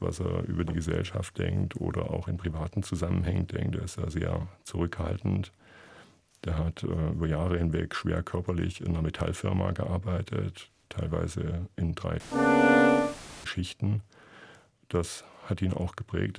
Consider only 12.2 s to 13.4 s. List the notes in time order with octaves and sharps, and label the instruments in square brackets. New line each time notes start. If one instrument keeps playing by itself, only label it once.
[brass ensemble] C#3 A#3 B3 D4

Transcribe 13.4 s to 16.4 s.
Schichten. Das hat ihn auch geprägt.